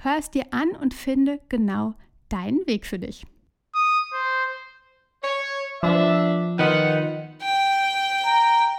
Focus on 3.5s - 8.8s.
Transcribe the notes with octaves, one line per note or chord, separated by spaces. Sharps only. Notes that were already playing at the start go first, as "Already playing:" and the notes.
D#6
C5
C#5
F3 B3 D4 E5
D#3 B3 D#4 F4 F#5
G5
A#5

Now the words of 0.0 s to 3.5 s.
Hör es dir an und finde genau deinen Weg für dich.